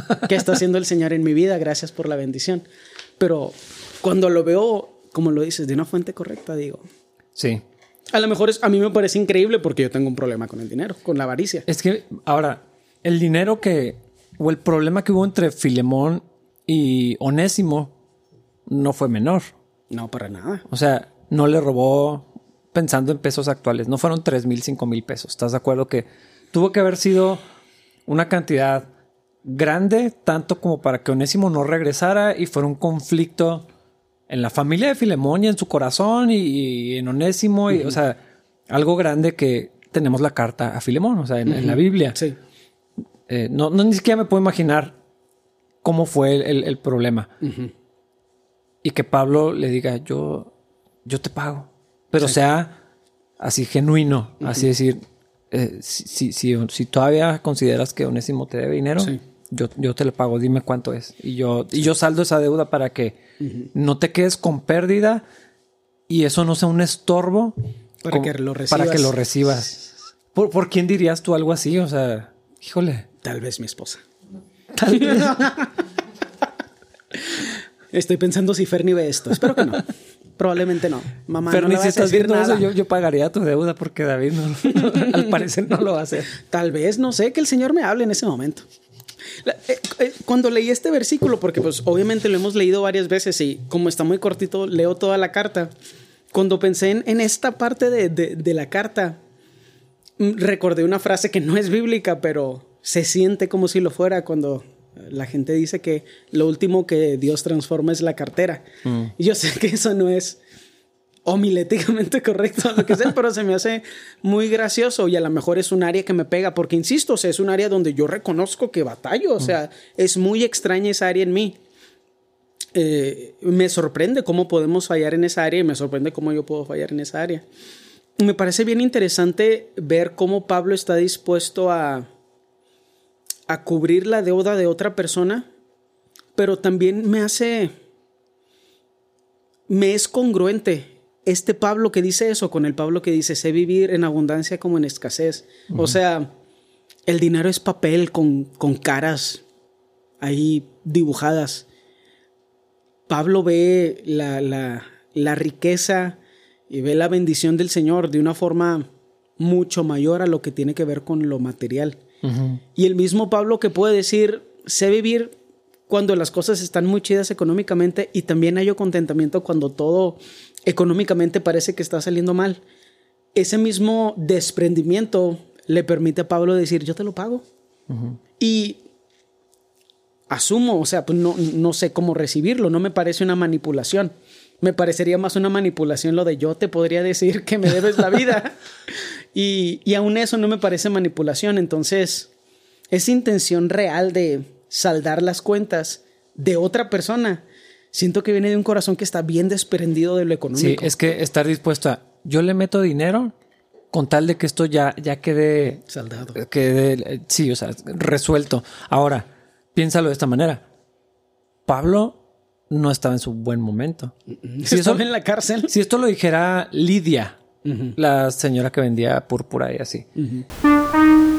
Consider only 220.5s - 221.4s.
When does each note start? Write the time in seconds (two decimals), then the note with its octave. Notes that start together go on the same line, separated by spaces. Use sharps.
220.64 D4
220.93 D#4